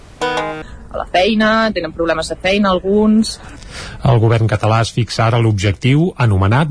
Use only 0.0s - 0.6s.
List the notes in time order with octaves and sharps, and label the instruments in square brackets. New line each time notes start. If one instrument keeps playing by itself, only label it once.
[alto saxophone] D#3 [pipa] B3
[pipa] G#3